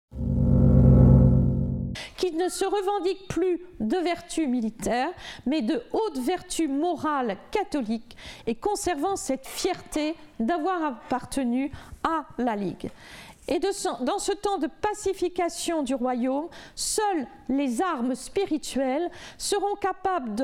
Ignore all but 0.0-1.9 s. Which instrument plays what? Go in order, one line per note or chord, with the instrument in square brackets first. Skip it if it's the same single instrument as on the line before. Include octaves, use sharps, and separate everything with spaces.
[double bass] F#1 C2